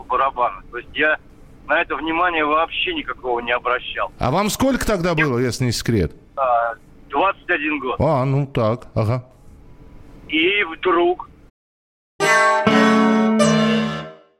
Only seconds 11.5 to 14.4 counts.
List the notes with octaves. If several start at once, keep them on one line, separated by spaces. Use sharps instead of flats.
A3 D#4 G4
C#3 F#3 A3
D#2 D5